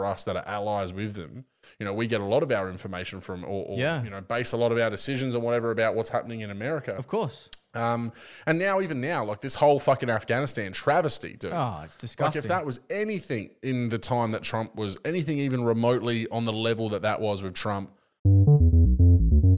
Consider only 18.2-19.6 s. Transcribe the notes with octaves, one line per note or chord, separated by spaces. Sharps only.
G2
D3
E2
E2
B1
F2
A1
D2
F#2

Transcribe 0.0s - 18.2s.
us that are allies with them. You know, we get a lot of our information from, or, or Yeah. you know, base a lot of our decisions and whatever about what's happening in America. Of course. Um, and now, even now, like this whole fucking Afghanistan travesty, dude. Oh, it's like disgusting. if that was anything in the time that Trump was anything even remotely on the level that that was with Trump,